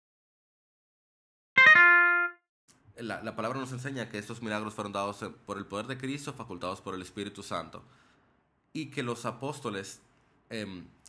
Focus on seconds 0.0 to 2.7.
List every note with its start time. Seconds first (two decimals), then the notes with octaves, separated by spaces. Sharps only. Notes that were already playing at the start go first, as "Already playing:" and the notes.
1.58 C5
1.66 D#5
1.75 F4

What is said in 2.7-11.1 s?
la, la palabra nos enseña que estos milagros fueron dados por el poder de Cristo, facultados por el Espíritu Santo y que los apóstoles, em,